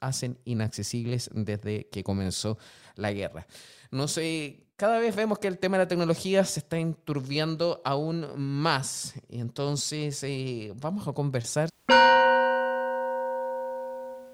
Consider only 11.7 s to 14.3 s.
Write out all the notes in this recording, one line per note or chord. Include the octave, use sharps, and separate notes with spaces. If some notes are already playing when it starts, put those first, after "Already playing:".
B3 C5 A#5 F#6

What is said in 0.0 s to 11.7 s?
hacen inaccesibles desde que comenzó la guerra. No sé, cada vez vemos que el tema de la tecnología se está enturbiando aún más. Entonces, eh, vamos a conversar